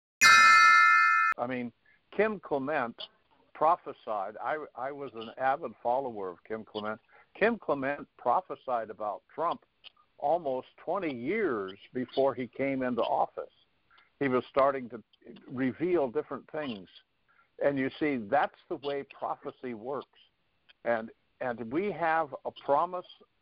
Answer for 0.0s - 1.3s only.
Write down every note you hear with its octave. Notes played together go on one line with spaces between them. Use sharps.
E6 F6 G6 A6 C7 D#7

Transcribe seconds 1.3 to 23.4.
I mean, Kim Clement prophesied. I, I was an avid follower of Kim Clement. Kim Clement prophesied about Trump almost 20 years before he came into office. He was starting to reveal different things and you see, that's the way prophecy works. And and we have a promise